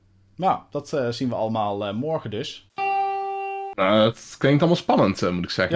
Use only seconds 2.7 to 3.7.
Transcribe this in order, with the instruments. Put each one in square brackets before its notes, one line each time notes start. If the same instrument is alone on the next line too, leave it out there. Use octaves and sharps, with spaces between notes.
[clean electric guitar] G4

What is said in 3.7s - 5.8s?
Nou, het klinkt allemaal spannend, moet ik zeggen.